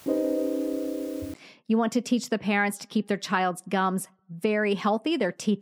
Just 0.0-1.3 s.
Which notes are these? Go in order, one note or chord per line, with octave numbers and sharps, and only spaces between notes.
C#4 D#4 G4 B4 C5 D#5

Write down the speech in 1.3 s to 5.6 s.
You want to teach the parents to keep their child's gums very healthy, their teeth